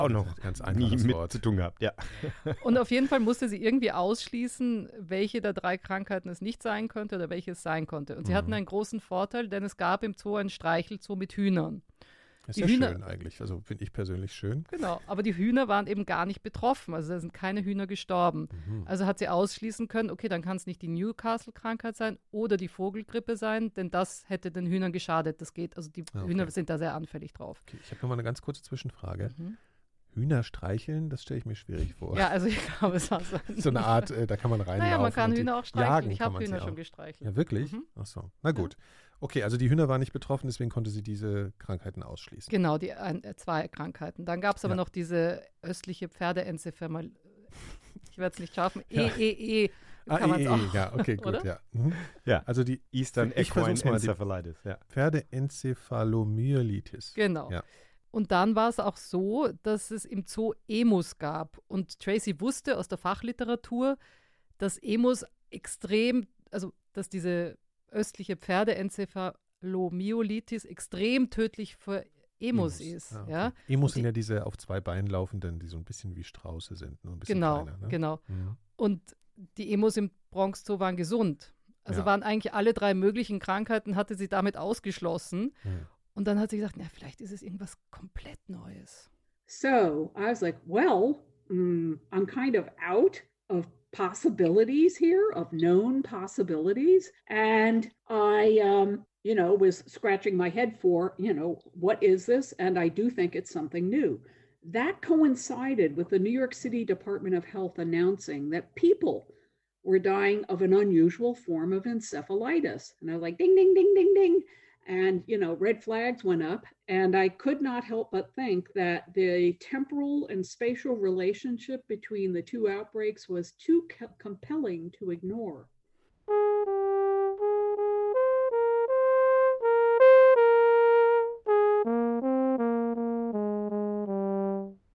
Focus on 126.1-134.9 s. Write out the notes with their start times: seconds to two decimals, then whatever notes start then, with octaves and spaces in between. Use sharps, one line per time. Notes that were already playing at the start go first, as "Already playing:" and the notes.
126.29 G#4
126.66 G4
127.40 G#4
127.77 G#4
128.14 C5
128.51 A#4
128.88 C5
129.62 A#4
130.00 C5
130.36 A#4
131.47 G#4
131.85 A#3
132.22 C4
132.58 A#3
132.96 A#3
133.33 G#3
133.70 G#3
134.07 G3